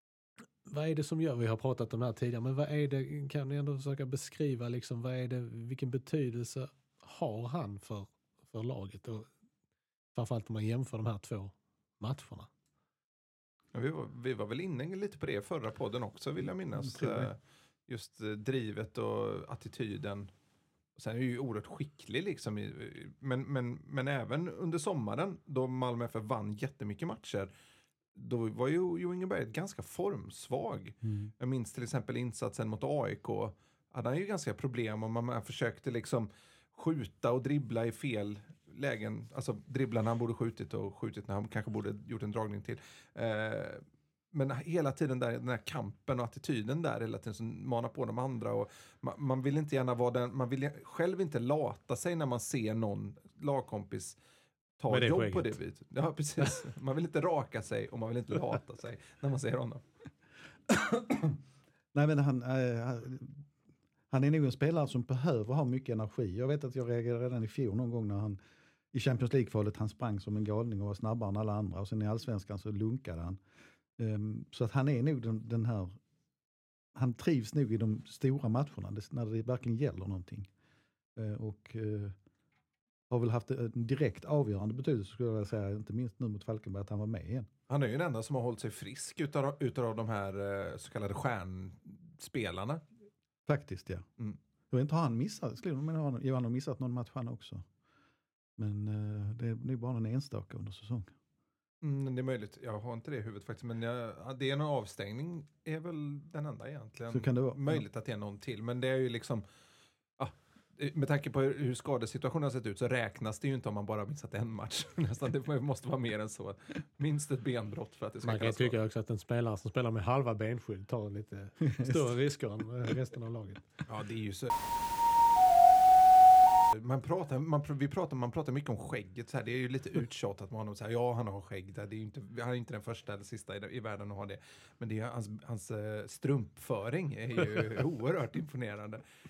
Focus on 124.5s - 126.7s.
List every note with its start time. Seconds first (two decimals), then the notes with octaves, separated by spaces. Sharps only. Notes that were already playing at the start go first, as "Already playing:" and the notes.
Already playing: A#5
125.36 F#5
125.49 F5
125.63 F#5
126.47 A#5